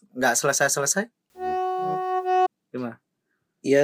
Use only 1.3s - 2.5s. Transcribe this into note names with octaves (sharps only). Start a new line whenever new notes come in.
D#2 F#4
D#3 F#3
F#4